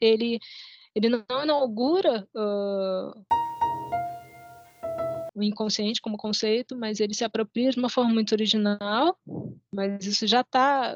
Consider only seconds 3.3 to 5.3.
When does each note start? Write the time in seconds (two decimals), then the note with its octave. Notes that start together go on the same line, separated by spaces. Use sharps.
3.31 A#5
3.61 A#5
3.92 F5
4.83 E5
4.98 E5
5.14 E5